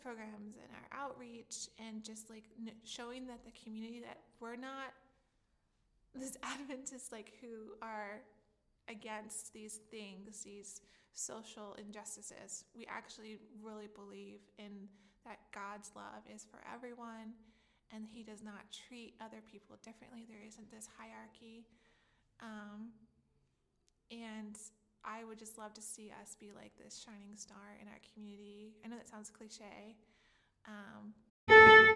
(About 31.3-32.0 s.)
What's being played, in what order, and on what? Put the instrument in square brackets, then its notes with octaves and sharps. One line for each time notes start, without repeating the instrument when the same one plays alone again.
[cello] A4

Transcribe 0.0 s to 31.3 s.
programs and our outreach and just like n- showing that the community that we're not this Adventists like who are against these things, these social injustices. We actually really believe in that God's love is for everyone and he does not treat other people differently. There isn't this hierarchy. Um, and I would just love to see us be like this shining star in our community. I know that sounds cliche, um,